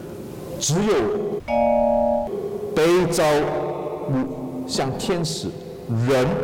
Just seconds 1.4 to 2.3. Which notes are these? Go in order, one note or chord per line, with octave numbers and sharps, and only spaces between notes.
A#3 D5 D#5 F5 G#5